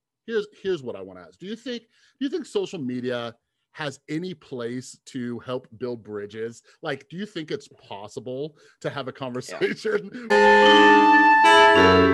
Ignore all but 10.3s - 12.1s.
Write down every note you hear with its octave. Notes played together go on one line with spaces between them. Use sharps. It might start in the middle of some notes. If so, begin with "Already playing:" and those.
G#3 C5 A5
D4 D#4
E4 G#4 E5
F#2 C#4 E4 G4 A4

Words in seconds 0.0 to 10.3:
here's here's what i want to ask. Do you think do you think social media has any place to help build bridges? Like, do you think it's possible to have a conversation yeah.